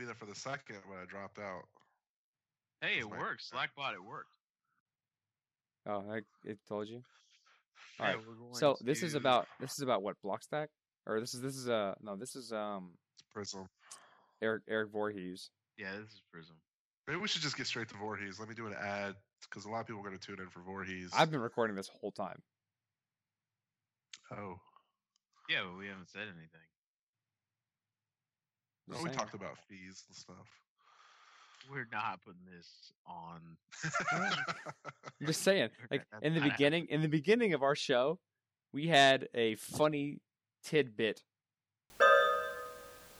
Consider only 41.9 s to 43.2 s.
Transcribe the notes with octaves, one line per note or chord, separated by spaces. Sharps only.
B4 C#5 D#5 C6 D#6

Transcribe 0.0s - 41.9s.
be there for the second, but I dropped out. hey, it That's my- works. Slackbot, it worked. Oh, I it told you. All Yeah, right. we're So this is about this is about what Blockstack, or this is this is uh no this is um It's Prism. Erik Erik Voorhees. Yeah, this is Prism. Maybe we should just get straight to Voorhees. Let me do an ad because a lot of people are going to tune in for Voorhees. I've been recording this whole time. oh, Yeah, but we haven't said anything. Just oh we saying. talked about fees and stuff. We're not putting this on. I'm just saying, like in the beginning, in the beginning of our show, we had a funny tidbit